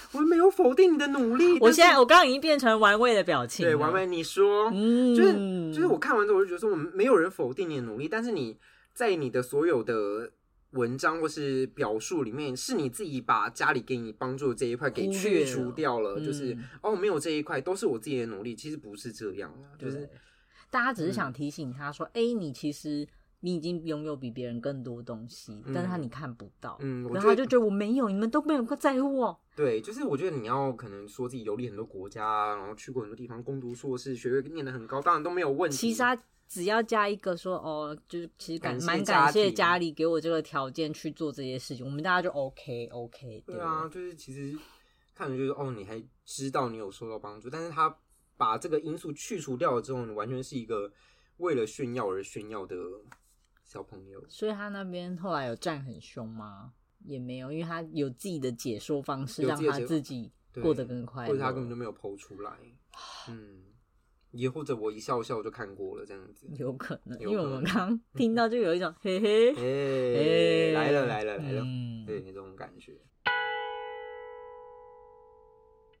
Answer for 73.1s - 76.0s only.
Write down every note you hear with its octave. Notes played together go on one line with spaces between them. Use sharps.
A4 B4 G#5 B5 F#6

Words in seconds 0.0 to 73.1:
我没有否定你的努力，我现在我刚刚已经变成玩味的表情。对，玩味，你说，嗯，就是就是我看完之后我就觉得说，我们没有人否定你的努力，但是你在你的所有的文章或是表述里面，是你自己把家里给你帮助的这一块给去除掉了，了就是、嗯、哦，没有这一块都是我自己的努力，其实不是这样，就是。大家只是想提醒他说：“哎、嗯欸，你其实你已经拥有比别人更多东西，嗯、但是他你看不到。嗯，然后他就觉得我没有，你们都没有在乎我。对，就是我觉得你要可能说自己游历很多国家，然后去过很多地方，攻读硕士，学位念得很高，当然都没有问题。其实他 只要加一个说哦，就是其实感蛮感谢家里给我这个条件去做这些事情，我们大家就 OK OK 对。对啊，就是其实看着就是哦，你还知道你有受到帮助，但是他。把这个因素去除掉了之后，你完全是一个为了炫耀而炫耀的小朋友。所以他那边后来有站很凶吗？也没有，因为他有自己的解说方式，让他自己过得更快乐。或者他根本就没有 po 出来。嗯，也或者我一笑笑就看过了这样子，有可能，因为我们刚刚 听到就有一种嘿嘿，哎，来了来了来了，嗯，对，这种感觉。